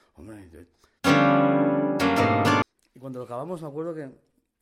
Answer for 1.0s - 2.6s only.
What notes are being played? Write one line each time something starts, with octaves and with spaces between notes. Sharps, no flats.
D3 F3 G3 B3 C#4
F#2 F#3 G3 A#3 D4
G#2 B2 G3 A3 A#3
B3 D4 F4 C#5 D5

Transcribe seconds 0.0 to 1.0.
Hombre,